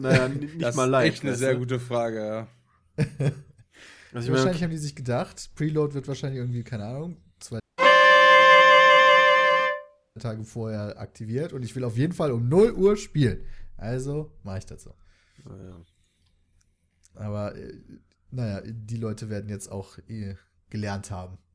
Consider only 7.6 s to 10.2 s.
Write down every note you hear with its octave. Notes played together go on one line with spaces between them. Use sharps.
C5 D5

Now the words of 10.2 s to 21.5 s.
Tage vorher aktiviert und ich will auf jeden Fall um 0 Uhr spielen. Also mache ich das so. Naja. Aber äh, naja, die Leute werden jetzt auch eh gelernt haben.